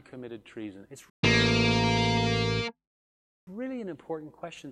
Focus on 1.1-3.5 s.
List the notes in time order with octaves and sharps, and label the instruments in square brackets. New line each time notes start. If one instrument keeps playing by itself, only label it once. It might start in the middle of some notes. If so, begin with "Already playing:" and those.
[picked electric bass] A1 [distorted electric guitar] A#3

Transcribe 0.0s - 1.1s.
committed treason? It's